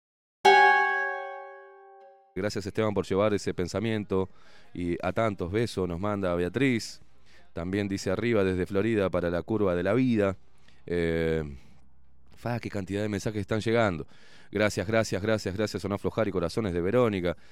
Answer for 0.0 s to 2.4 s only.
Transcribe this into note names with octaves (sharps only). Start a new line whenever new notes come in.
G4 C#5 F#5 G#5